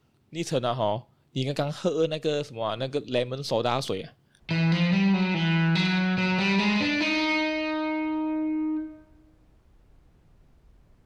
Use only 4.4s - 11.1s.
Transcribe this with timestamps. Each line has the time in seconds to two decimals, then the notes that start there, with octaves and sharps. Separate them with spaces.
4.51 E3
4.72 F3
4.93 G3
5.13 F#3
5.34 E3
5.75 F#3
6.18 F#3
6.38 G3
6.59 G#3
6.80 D4
7.01 D#4